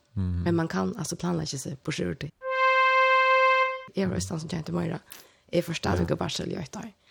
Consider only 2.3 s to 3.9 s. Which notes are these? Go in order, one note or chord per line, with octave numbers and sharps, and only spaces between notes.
C5